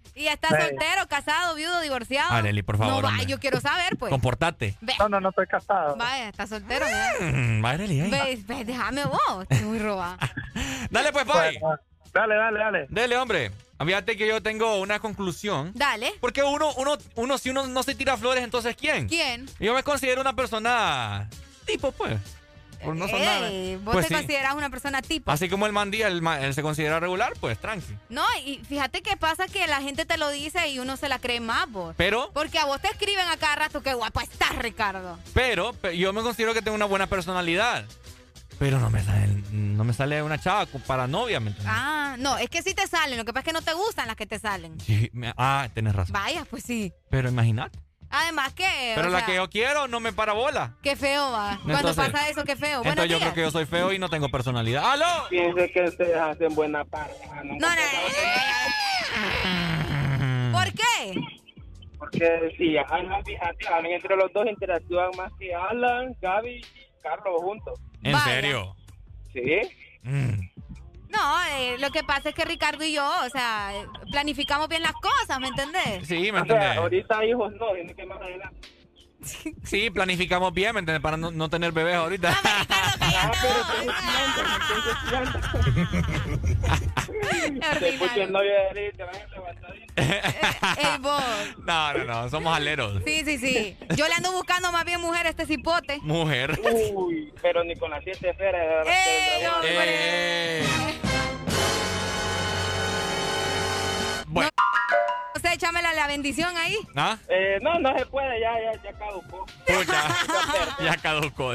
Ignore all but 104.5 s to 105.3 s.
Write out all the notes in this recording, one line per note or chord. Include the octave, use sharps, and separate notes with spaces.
B5 C6 D6 D#6 F6
B5 D#6 F6 G#6 A#6
D5 F5 F#6 G#6
B5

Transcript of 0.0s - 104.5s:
¿Y está soltero, casado, viudo, divorciado? Areli, por favor. No, va, yo quiero saber, pues. Comportate. Ve. No, no, no estoy casado. Vaya, está soltero. Mm, Areli, ahí. Ve, ve, déjame vos, estoy muy robada. Dale, pues, Pai. Dale, dale, dale. Dale, hombre. Fíjate que yo tengo una conclusión. Dale. Porque uno, uno, uno, si uno no se tira flores, entonces ¿quién? ¿Quién? Yo me considero una persona tipo, pues. Por no son nada. Ey, vos Pues te sí. consideras una persona tipo. Así como el mandía, él, se considera regular, pues tranqui. No, y fíjate que pasa que la gente te lo dice y uno se la cree más, vos. Pero, Porque a vos te escriben a cada rato que guapa estás, Ricardo. pero, pe- yo me considero que tengo una buena personalidad. Pero no me sale, no me sale una chava para novia, ¿me entiendes? Ah, no, es que sí te salen, lo que pasa es que no te gustan las que te salen. Sí, me- ah, tienes razón. Vaya, pues sí. Pero imagínate. Además que. Pero la sea, que yo quiero no me para bola. Qué feo va. Cuando Entonces- pasa eso, qué feo. Buenos Entonces yo días. creo que yo soy feo y no tengo personalidad. ¡Aló! Piense que ustedes hacen buena pareja. ¿no? No, no, no. ¿Por qué? Porque si Alan, fíjate, Alan entre los dos interactúan más que Alan, Gaby y Carlos juntos. ¿En Vaya. serio? Sí. Mm. No, eh, lo que pasa es que Ricardo y yo, o sea, eh, planificamos bien las cosas, ¿me entendés? Sí, ¿me O sea, entendés? ahorita hijos no, tiene que más adelante. Sí, planificamos bien, ¿me entiendes? Para no, no tener bebés ahorita. Ah, no, no, no, somos aleros. Sí, sí, sí. Yo le ando buscando más bien mujer a este cipote. Mujer. Uy, pero ni con las siete esferas. ¡Ey, del Bueno.